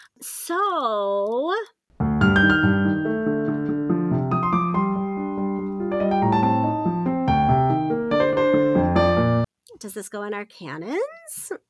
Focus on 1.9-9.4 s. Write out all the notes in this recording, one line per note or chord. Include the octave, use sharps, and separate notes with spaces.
D2
G2 F6
G6
D#3
F6
G2
D#3
A3
D3
D3
D3
F3
C3
F3 D#6
C6
F3 D6
G3 C6
G3
D4
G3
G3
F4
D5
G3 D#5
G5
A2 A#5
A5
C4 A5
D#4
F3
C4
D2 G5
C3
D#3
A#3
D3 D5
C5
D4 C5
D3
F2
F3 D5
A#2